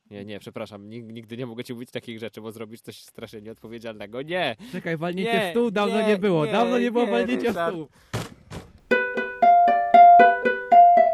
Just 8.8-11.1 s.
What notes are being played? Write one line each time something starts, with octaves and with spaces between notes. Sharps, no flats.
B4
B4
F5
D5
F5
B4
B4
F5
E5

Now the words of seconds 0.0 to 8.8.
Nie, nie, przepraszam, nig- nigdy nie mogę ci mówić takich rzeczy, bo zrobisz coś strasznie nieodpowiedzialnego. Nie! Czekaj, walnięcie Nie, w stół dawno nie, nie, było. nie, dawno nie było walnięcia w stół.